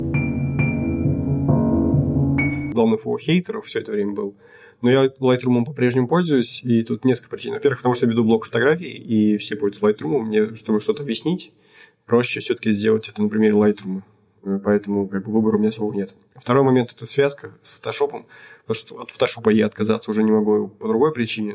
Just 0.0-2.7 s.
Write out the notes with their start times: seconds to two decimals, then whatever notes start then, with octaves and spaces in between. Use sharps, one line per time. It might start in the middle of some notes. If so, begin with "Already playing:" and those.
Already playing: F#1 E2 C#3
0.14 F#1 D7
0.37 C#3
0.58 F#1 D7
0.82 E2
1.04 F#1
1.26 C#3
1.48 F#1
1.71 E2
1.93 F#1
2.15 C#3
2.38 D4 C#7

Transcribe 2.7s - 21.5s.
главных его хейтеров все это время был, но я Lightroom по-прежнему пользуюсь, и тут несколько причин. Во-первых, потому что я веду блог фотографий, и все пользуются Lightroom, мне, чтобы что-то объяснить, проще все-таки сделать это на примере Lightroom. Поэтому как бы, выбора у меня особого нет. Второй момент– это связка с фотошопом, потому что от фотошопа я отказаться уже не могу по другой причине.